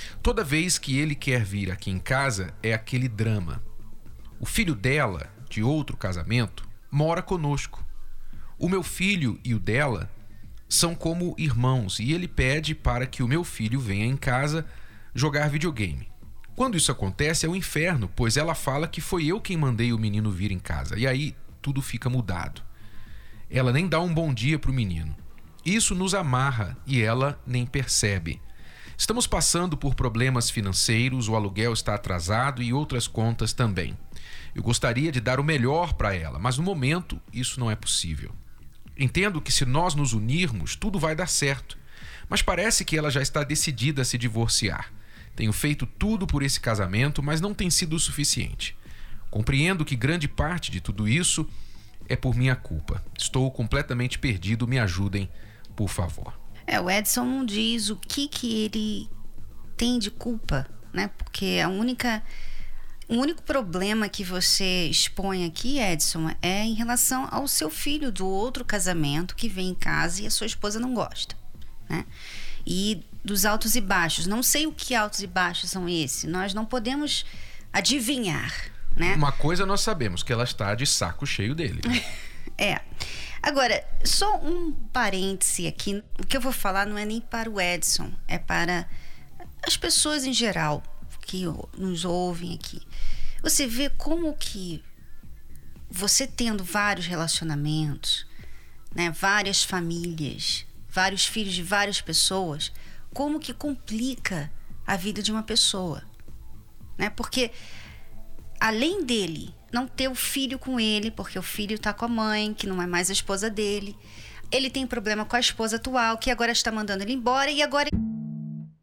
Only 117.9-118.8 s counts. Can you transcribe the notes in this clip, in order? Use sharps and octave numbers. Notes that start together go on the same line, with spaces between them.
D#3 A3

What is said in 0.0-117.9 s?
Toda vez que ele quer vir aqui em casa, é aquele drama. O filho dela, de outro casamento, mora conosco. O meu filho e o dela são como irmãos e ele pede para que o meu filho venha em casa jogar videogame. Quando isso acontece é o um inferno, pois ela fala que foi eu quem mandei o menino vir em casa. E aí tudo fica mudado. Ela nem dá um bom dia para o menino. Isso nos amarra e ela nem percebe. Estamos passando por problemas financeiros, o aluguel está atrasado e outras contas também. Eu gostaria de dar o melhor para ela, mas no momento isso não é possível. Entendo que se nós nos unirmos, tudo vai dar certo, mas parece que ela já está decidida a se divorciar. Tenho feito tudo por esse casamento, mas não tem sido o suficiente. Compreendo que grande parte de tudo isso é por minha culpa. Estou completamente perdido, me ajudem, por favor. É, o Edson não diz o que que ele tem de culpa, né? Porque a única o único problema que você expõe aqui, Edson, é em relação ao seu filho do outro casamento que vem em casa e a sua esposa não gosta, né? E dos altos e baixos. Não sei o que altos e baixos são esses. Nós não podemos adivinhar, né? Uma coisa nós sabemos que ela está de saco cheio dele. é. Agora, só um parêntese aqui. O que eu vou falar não é nem para o Edson, é para as pessoas em geral que nos ouvem aqui. Você vê como que você tendo vários relacionamentos, né, várias famílias, vários filhos de várias pessoas, como que complica a vida de uma pessoa, né? Porque além dele não ter o filho com ele, porque o filho está com a mãe, que não é mais a esposa dele, ele tem problema com a esposa atual, que agora está mandando ele embora, e agora